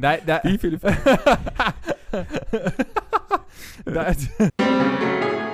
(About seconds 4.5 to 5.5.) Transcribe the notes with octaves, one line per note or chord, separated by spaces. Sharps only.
G3 C4
C#3
F#3 A3
A2 G#4